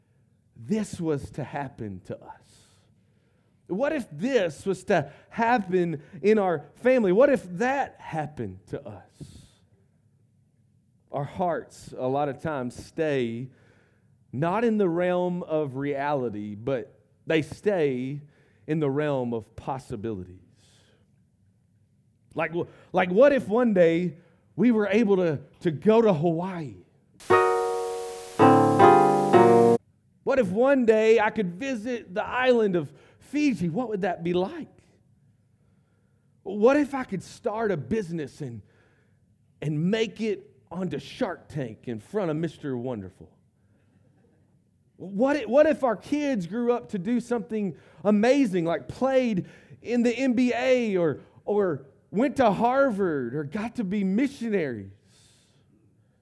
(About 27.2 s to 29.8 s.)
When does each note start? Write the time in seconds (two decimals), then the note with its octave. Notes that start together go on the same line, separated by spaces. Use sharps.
27.30 F#4 A#4 C#5 D#5
28.39 A2 D3 C4
28.79 G3 F4 G#4
29.33 A#2 F#3 A#3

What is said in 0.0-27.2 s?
this was to happen to us? What if this was to happen in our family? What if that happened to us? Our hearts, a lot of times, stay not in the realm of reality, but they stay in the realm of possibilities. Like, like what if one day we were able to, to go to Hawaii?